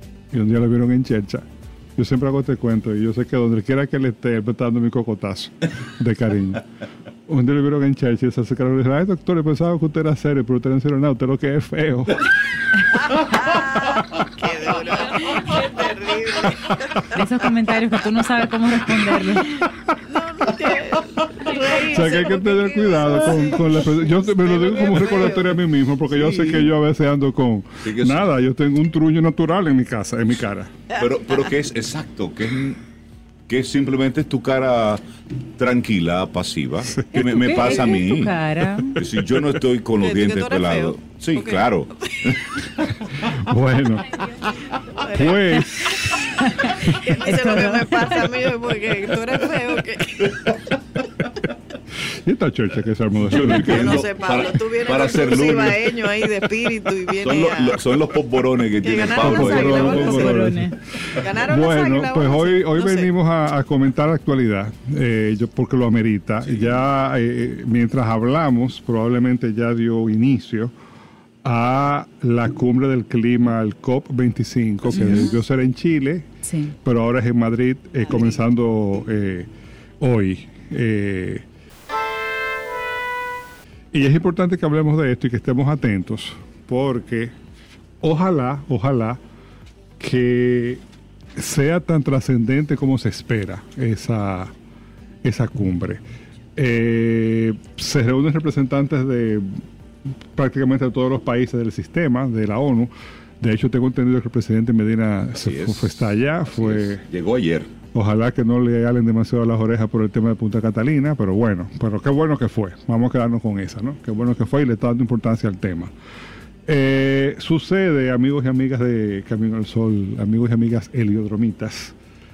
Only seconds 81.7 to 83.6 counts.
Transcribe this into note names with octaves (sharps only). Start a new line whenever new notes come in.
D4 A4 C5 E5
B4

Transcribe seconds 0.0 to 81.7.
Y un día lo vieron en Chercha yo siempre hago este cuento y yo sé que donde quiera que le esté, él dando mi cocotazo de cariño. Un día le vieron en Churchill y se acercaron y le dijeron, ay doctor, yo pensaba que usted era serio, pero usted no era nada, usted lo que es feo. Esos comentarios que tú no sabes cómo responderle. No, no, o sea que hay que tener cuidado con, con la Yo me lo digo como recordatorio a mí mismo, porque yo sé que yo a veces ando con nada, yo tengo un truño natural en mi casa, en mi cara. Pero, pero que es exacto, que es, que es simplemente tu cara tranquila, pasiva, que me, pasa a mí. Si yo no estoy con los dientes pelados. Sí, claro. bueno, pues. Dice lo que me pasa a mí porque tú eres feo. Que... ¿Y esta chocha que se armó de Yo no sé, Pablo, tú vienes para ser cibaeño ahí de espíritu y vienes son, lo, son los popborones que, tiene Pablo. Ganaron bueno, pues hoy, hoy venimos a, a, comentar la actualidad, eh, yo, porque lo amerita. Ya eh, mientras hablamos, probablemente ya dio inicio a la cumbre del clima, el COP25, que debió ser en Chile, pero ahora es en Madrid, eh, comenzando eh, hoy. Eh,